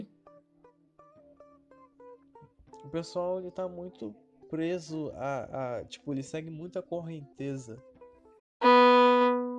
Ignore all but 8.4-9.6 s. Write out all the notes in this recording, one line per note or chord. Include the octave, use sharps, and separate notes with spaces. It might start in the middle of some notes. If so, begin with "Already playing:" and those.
B3